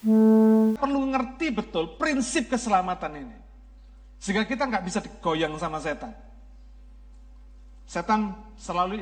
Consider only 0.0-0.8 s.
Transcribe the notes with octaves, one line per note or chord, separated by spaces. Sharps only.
A3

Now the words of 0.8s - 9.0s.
perlu ngerti betul prinsip keselamatan ini. Sehingga kita nggak bisa digoyang sama setan. Setan selalu